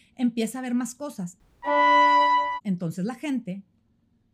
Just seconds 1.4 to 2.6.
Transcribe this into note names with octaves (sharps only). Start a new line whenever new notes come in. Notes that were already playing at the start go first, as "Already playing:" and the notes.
D4 B5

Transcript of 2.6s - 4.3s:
Entonces la gente,